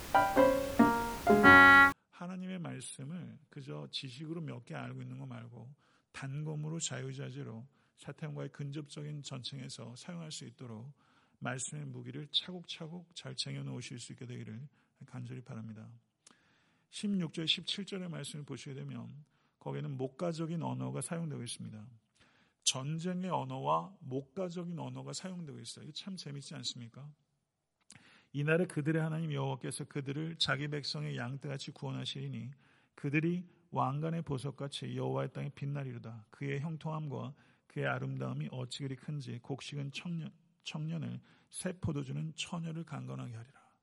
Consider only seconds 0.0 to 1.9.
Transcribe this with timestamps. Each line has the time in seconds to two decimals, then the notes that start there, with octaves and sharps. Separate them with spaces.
0.14 G5 B5 F6
0.36 C#4 C5 B5
0.79 A#3
1.27 G#3 F5
1.44 F#2 C#4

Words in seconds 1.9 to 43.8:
하나님의 말씀을 그저 지식으로 몇 개 알고 있는 거 말고 단검으로 자유자재로 사탄과의 근접적인 전쟁에서 사용할 수 있도록 말씀의 무기를 차곡차곡 잘 쟁여놓으실 수 있게 되기를 간절히 바랍니다. 16절, 17절의 말씀을 보시게 되면 거기에는 목가적인 언어가 사용되고 있습니다. 전쟁의 언어와 목가적인 언어가 사용되고 있어요. 이게 참 재밌지 않습니까? 이날에 그들의 하나님 여호와께서 그들을 자기 백성의 양떼같이 구원하시리니 그들이 왕관의 보석같이 여호와의 땅에 빛나리로다. 그의 형통함과 그의 아름다움이 어찌 그리 큰지 곡식은 청년, 청년을 새 포도주는 처녀를 강건하게 하리라.